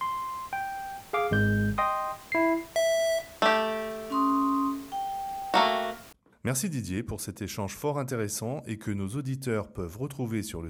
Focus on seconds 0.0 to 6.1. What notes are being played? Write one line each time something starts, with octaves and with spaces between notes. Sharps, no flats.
C6
G5
G#4 F5 D6
G#1 G#3 G6
D#5 G5 C6 D#6
E4 C7
E5
A3 G4
C#4 C6 D#6
G5
A3 A#3 F#4